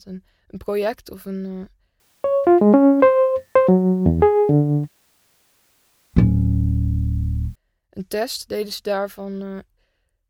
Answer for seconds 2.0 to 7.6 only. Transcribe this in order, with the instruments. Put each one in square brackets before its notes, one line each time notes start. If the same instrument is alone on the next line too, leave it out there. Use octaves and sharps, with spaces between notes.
[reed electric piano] C#5
F4
G#3
C#4
C5
C5
F#3
E2
G#4
D3
[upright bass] D1 C#4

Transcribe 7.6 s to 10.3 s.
een test. Deden ze daarvan eh,